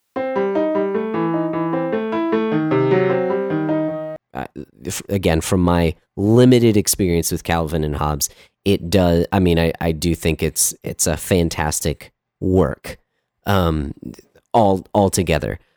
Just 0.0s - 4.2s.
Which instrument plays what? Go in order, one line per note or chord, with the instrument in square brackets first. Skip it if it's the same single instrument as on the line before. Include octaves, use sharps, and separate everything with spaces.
[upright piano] C4
G3
D#4
G3
A3
E3
D#4
E3
C4
A3
E4
A3
D#3
C3
F#3
C4
G3
D#3
D#4
D#3